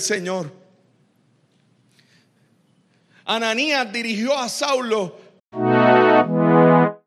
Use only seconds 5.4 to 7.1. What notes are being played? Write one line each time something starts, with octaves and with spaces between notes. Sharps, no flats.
B2 A3 D#4 F#4
E3 G#3 B3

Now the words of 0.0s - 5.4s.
Señor. Ananías dirigió a Saulo